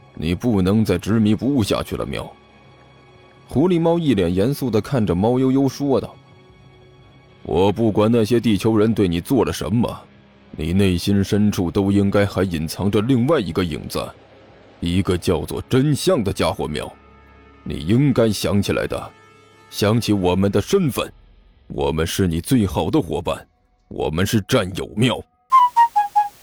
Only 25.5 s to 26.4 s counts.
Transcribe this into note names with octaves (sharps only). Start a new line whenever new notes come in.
C6
B5
A#5
G#5
G#5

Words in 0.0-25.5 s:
你不能再执迷不悟下去了，喵！狐狸猫一脸严肃的看着猫悠悠说道：“我不管那些地球人对你做了什么，你内心深处都应该还隐藏着另外一个影子，一个叫做真相的家伙，喵！你应该想起来的，想起我们的身份，我们是你最好的伙伴，我们是战友，喵！